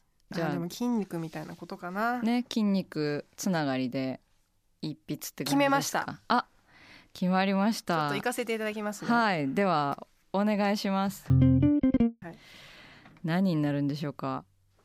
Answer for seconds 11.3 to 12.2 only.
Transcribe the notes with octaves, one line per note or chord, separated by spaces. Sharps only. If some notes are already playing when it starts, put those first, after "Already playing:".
Already playing: F2 C3
C4
D4
C4
C4
A#3